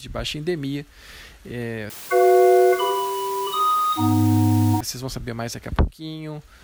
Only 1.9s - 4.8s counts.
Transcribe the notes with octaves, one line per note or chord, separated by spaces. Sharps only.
F#4 B4 F5
G4 B5
D#6
G#2 B3 D#4